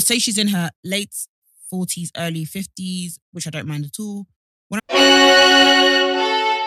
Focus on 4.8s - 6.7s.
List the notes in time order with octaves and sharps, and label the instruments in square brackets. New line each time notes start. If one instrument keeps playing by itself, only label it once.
[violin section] C#4 F#4 F#6 A#6
A4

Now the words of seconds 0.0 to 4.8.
say she's in her late 40s, early 50s, which I don't mind at all. When